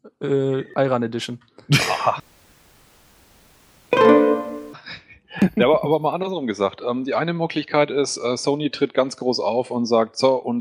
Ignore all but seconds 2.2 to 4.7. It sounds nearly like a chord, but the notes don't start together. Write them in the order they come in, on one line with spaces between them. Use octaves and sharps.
B4 C5 A4 A#3 D4